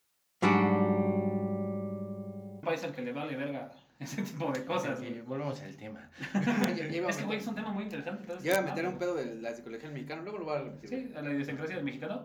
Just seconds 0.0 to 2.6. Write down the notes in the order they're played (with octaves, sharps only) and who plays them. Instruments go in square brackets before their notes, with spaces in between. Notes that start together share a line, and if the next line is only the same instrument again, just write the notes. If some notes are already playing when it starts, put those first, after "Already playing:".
[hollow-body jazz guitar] G#2 F#3 G3 D4 F#4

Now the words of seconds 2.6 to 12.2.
país al que le vale verga ese tipo de cosas. Y volvemos al tema. Es que, güey, es un tema muy interesante. entonces- ya iba a meter un pedo de la psicología del mexicano, luego lo voy a repetir. Sí, a la idiosincrasia del mexicano.